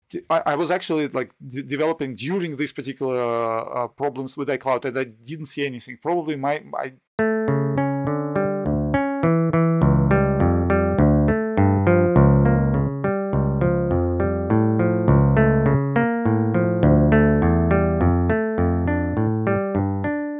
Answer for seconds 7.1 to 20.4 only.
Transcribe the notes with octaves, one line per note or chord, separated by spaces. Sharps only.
A3
C#3
C#4
D3
G3
D2
C#4
E3
E3
C#2
G3
F2
G3
D2
A3
G2
F3
C#2
A#3
C#3
G3
C#2
F3
F2
G3
A2
F3
C#2
A3
C#3
A#3
A2
F3
D2
A3
E2
G3
F2
A3
F2
D4
A2
G3
G2
D4